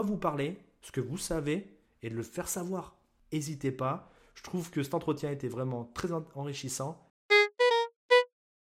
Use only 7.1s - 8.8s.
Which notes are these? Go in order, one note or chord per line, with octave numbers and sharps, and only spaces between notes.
G#4
B4
A#4
B4